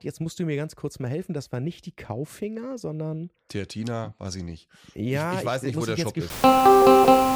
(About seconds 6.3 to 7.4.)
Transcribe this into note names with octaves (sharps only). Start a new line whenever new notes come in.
C4
G4
C4
C4